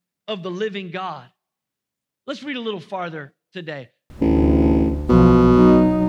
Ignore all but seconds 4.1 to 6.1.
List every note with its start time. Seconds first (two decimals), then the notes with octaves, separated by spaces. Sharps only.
4.21 A1 D2
5.09 B1 B2 F3
5.55 F#3 D#4